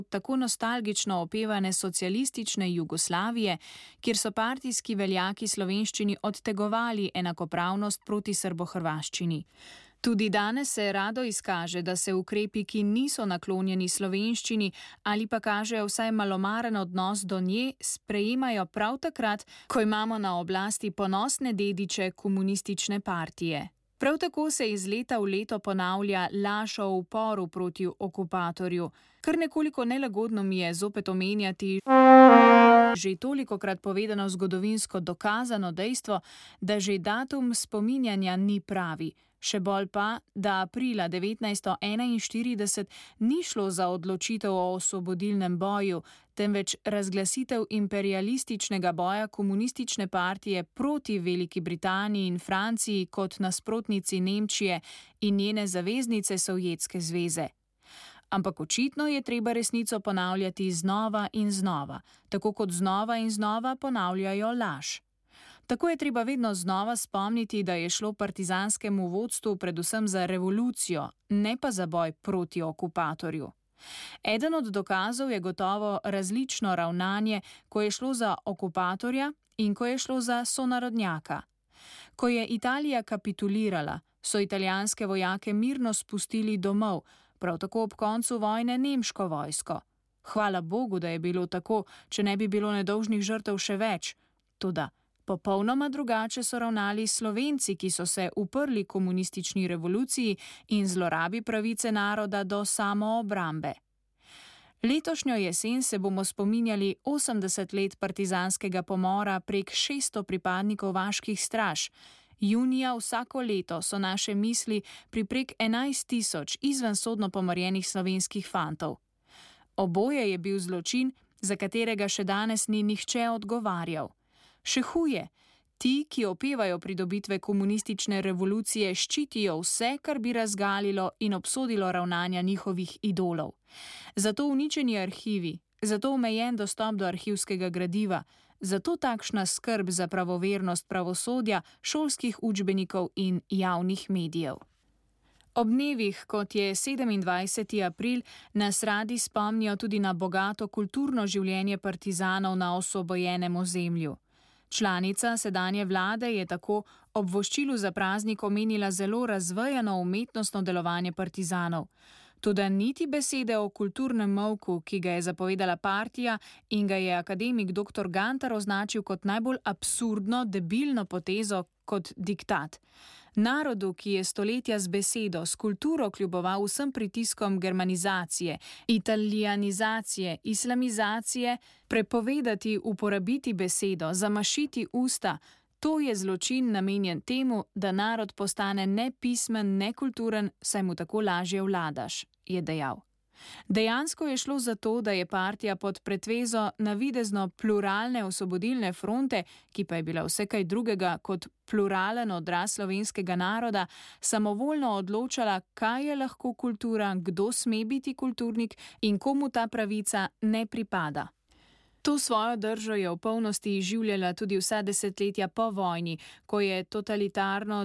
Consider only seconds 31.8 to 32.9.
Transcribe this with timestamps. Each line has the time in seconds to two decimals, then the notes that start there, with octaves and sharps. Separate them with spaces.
31.89 C4
32.29 A#3